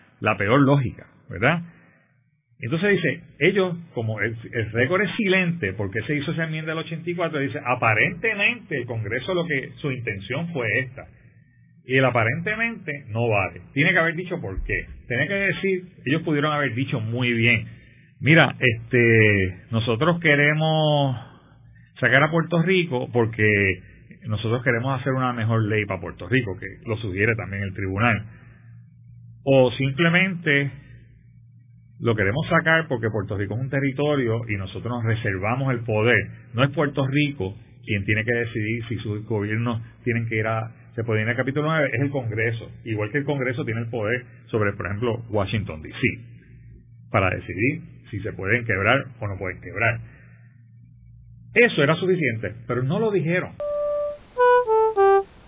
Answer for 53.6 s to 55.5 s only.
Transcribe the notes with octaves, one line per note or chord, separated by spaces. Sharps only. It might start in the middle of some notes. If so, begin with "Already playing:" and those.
Already playing: D5
B4
A4
G4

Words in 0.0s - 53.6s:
la peor lógica, ¿verdad? Entonces dice, ellos, como el, récord es silente, porque se hizo esa enmienda del 84, dice, aparentemente el Congreso lo que su intención fue esta y el aparentemente no vale. Tiene que haber dicho por qué. Tiene que decir, ellos pudieron haber dicho muy bien, mira, este, nosotros queremos sacar a Puerto Rico porque nosotros queremos hacer una mejor ley para Puerto Rico, que lo sugiere también el tribunal. O simplemente lo queremos sacar porque Puerto Rico es un territorio y nosotros nos reservamos el poder. No es Puerto Rico quien tiene que decidir si sus gobiernos tienen que ir a se puede ir al capítulo 9, es el Congreso. Igual que el Congreso tiene el poder sobre, por ejemplo, Washington, D.C., para decidir si se pueden quebrar o no pueden quebrar. Eso era suficiente, pero no lo dijeron.